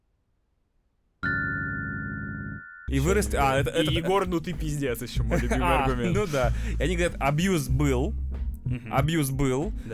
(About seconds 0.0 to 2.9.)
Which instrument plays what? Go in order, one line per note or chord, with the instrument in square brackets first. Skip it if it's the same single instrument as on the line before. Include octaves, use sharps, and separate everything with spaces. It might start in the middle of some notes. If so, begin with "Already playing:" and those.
[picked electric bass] G#1 C#2 F#2 [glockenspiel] F6 F#6 A6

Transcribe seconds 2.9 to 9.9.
И вырастешь. А, это, и это... Егор, ну ты пиздец еще, мой любимый а, аргумент. Ну да. И они говорят, абьюз был. Абьюз был.